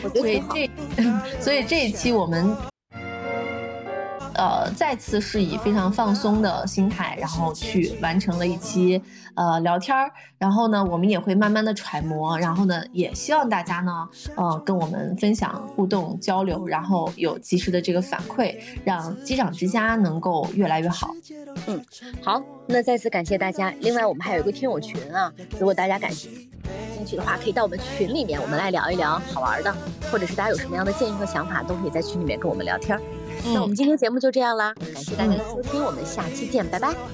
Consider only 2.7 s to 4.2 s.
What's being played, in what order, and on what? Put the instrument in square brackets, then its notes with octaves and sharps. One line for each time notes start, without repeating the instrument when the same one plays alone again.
[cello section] F#2 A#2 F5
[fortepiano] C4 C#4 A#4
G4 C#5 D5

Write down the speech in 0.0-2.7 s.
所以。这，所以这一期我们